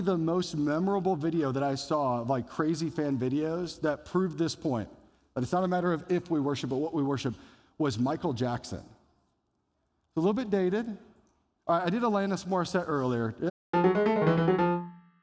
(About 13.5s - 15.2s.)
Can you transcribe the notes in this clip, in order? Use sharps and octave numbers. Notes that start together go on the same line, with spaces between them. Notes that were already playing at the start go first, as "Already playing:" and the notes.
F3
F#3
G#3
A3
G#3
D#3
E3
E3
F#3
F3